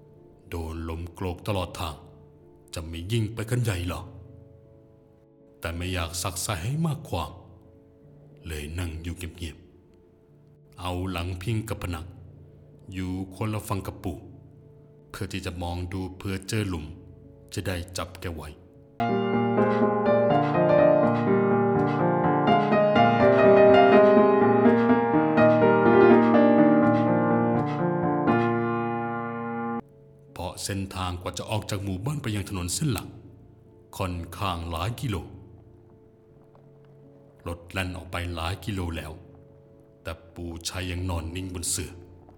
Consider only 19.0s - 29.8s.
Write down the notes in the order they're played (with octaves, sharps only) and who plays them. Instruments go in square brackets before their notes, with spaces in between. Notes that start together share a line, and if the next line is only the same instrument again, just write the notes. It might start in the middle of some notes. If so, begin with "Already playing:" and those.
Already playing: [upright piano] A#2 F5
G3
A#2
G#3 C5
G#3
A#2 D5
D3 F5
F3 D#5
D5
D3 D#5
A#2
G3
A#2
D3
F3
D3
G#3 F5
G#3 D#5
A#2 F5
C3 D5
D#5
G3
D#5
C3
F5
G#3 D#5
G#3
A#2
A#3
A#3
D#3
A#2 D#5
G3 A#4
A#2 F4
G4
F4
A#3 D#4
A#3 D4
D#3 D4
A#2
F3
A#2
D3
F3
D3
A#2 F4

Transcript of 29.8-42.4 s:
เพราะเส้นทางกว่าจะออกจากหมู่บ้านไปยังถนนเส้นหลักค่อนข้างหลายกิโลรถแล่นออกไปหลายกิโลแล้วแต่ปู่ชัยยังนอนนิ่งบนเสื่อ